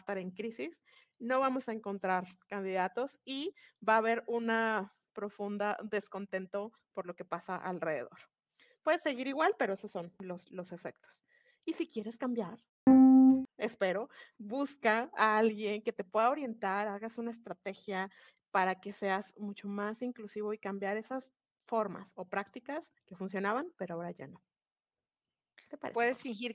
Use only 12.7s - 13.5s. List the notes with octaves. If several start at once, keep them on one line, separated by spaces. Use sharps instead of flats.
C4